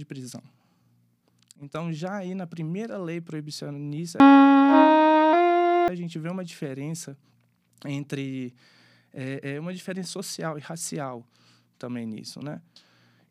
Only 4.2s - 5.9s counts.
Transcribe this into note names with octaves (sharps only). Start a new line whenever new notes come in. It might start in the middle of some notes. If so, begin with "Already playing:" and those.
Already playing: C#4
D#4
F4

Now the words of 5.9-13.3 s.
a gente vê uma diferença entre. É, é uma diferença social e racial também nisso, né?